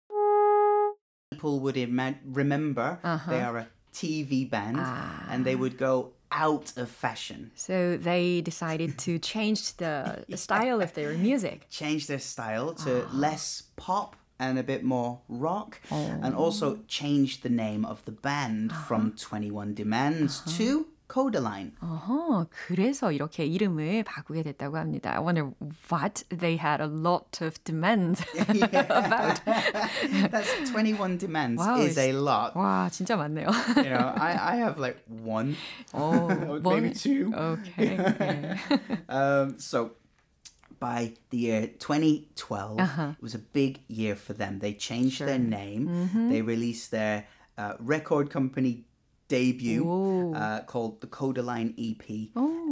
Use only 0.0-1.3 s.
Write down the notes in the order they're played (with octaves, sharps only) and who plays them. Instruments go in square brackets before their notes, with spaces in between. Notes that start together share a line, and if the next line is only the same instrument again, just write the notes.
[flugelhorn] G#4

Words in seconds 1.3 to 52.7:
people would ima- remember uh-huh. they are a TV band, ah. and they would go out of fashion. So they decided to change the, the style of their music. Change their style to ah. less pop and a bit more rock, oh. and also change the name of the band uh-huh. from 21 Demands uh-huh. to Kodaline. 어허, 그래서 이렇게 이름을 바꾸게 됐다고 합니다. I wonder what they had a lot of demands about. That's 21 demands wow, is a lot. 와, 진짜 많네요. you know, I, I have like one, oh, maybe one? two. Okay. okay. um, so by the year 2012, uh-huh. it was a big year for them. They changed sure. their name. Mm-hmm. They released their uh, record company debut uh, called the Kodaline EP, oh.